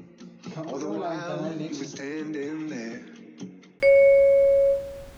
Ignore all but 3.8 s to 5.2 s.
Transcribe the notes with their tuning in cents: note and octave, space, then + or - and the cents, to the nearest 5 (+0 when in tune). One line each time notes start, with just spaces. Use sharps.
C#5 -5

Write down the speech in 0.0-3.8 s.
All the while you were standing there.